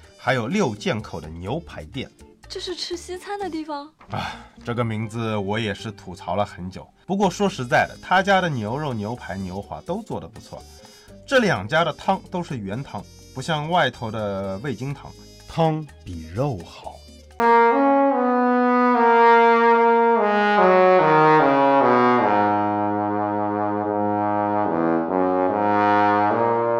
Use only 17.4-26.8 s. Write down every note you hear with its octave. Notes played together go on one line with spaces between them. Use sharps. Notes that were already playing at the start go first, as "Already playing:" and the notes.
Already playing: A#3
C#4
B3
A#3
A#3
G#3
F#3
D#3
C#3
B2
G#2
G#2
E2
F#2
G#2
A#2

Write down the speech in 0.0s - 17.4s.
还有六剑口的牛排店。这是吃西餐的地方啊！这个名字我也是吐槽了很久。不过说实在的，他家的牛肉、牛排、牛滑都做得不错。这两家的汤都是原汤，不像外头的味精汤，汤比肉好。